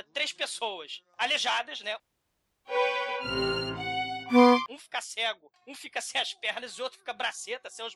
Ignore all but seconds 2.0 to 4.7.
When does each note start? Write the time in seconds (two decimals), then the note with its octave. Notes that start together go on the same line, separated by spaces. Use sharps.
2.71 B4 C#5 G5
3.22 A1 C3 F6
3.78 F#5
4.31 B3 C6 D6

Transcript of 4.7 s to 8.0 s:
Um fica cego, um fica sem as pernas e o outro fica braceta, sem os